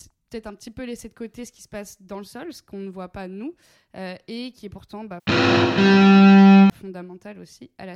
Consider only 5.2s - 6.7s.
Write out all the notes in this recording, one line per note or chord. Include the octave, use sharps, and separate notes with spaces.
G#2 C4 E4 F4 B4
G3